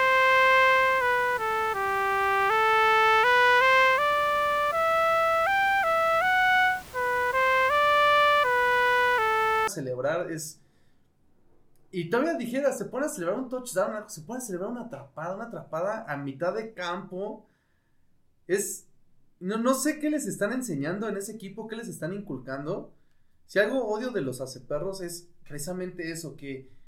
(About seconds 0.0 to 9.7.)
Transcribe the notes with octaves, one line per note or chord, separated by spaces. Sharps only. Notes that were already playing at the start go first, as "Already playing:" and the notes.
Already playing: C5
B4
A4
G4
A4
B4
C5
D5
E5
G5
E5
F#5
B4
C5
D5
B4
A4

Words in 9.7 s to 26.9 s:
celebrar. Es. Y todavía dijera, se pone a celebrar un touchdown, se pone a celebrar una atrapada, una atrapada a mitad de campo. Es. No, no sé qué les están enseñando en ese equipo, qué les están inculcando. Si algo odio de los aceperros es precisamente eso, que,